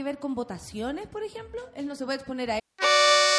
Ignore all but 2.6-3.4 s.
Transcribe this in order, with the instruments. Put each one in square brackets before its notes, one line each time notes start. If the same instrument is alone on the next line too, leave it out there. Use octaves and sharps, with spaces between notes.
[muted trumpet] F#4 [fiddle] D5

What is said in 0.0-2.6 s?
ver con votaciones, por ejemplo. Él no se puede exponer a